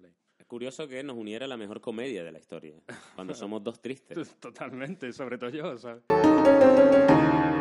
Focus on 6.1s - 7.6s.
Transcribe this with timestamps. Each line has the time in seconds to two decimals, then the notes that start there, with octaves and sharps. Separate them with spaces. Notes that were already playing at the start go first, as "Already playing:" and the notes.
Already playing: D#2 D#3 F#3 A4
6.24 D#4
6.38 D#4
6.45 C#4
6.61 C4
6.77 C#4
6.92 C#4
7.08 D#2 C#3 E3 D#4